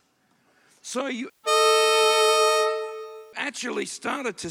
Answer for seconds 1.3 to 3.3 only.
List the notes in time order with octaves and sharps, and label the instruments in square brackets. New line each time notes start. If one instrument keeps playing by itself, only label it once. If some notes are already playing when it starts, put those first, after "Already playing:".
[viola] A4 [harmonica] D#5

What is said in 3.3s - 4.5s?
actually started to